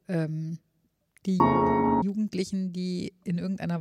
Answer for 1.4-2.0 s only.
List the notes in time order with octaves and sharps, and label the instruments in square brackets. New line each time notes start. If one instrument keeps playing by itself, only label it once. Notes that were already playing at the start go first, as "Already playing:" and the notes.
Already playing: [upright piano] F#1 F2 C#3 F3 A#5 C#6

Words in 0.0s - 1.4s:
ähm, die